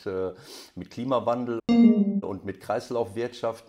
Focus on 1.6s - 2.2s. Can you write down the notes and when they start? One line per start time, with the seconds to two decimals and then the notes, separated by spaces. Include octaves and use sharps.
1.69 A#3
1.83 G#3
1.98 G3